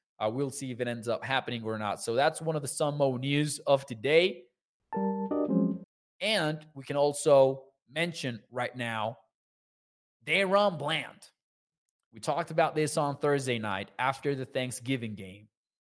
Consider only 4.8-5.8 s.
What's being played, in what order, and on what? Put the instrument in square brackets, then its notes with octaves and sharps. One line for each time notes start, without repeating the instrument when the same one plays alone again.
[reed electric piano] G3 A#4 A5
D4 F#4 G4 A#4 D5 D#5
F3 F#3 G#3 C4 C#4 C5